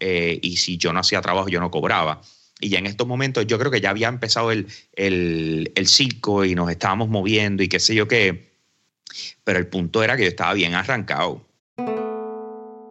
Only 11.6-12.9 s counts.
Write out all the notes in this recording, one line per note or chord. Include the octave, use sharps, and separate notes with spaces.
B3
A3
B3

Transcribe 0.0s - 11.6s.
Eh, y si yo no hacía trabajo, yo no cobraba. Y ya en estos momentos yo creo que ya había empezado el, el, circo y nos estábamos moviendo y qué sé yo qué. Pero el punto era que yo estaba bien arrancado